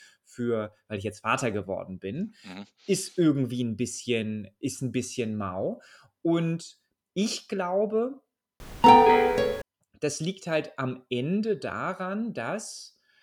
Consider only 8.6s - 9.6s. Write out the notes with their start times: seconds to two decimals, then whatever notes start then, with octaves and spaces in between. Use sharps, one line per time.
8.84 B3 A4 G5 A#5
9.06 G#4 B4
9.38 C#5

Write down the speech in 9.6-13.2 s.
das liegt halt am Ende daran, dass